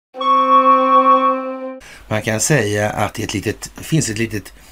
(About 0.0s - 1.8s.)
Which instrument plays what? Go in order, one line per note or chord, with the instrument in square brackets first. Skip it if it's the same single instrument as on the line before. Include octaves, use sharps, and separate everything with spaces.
[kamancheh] C4 [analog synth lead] C#6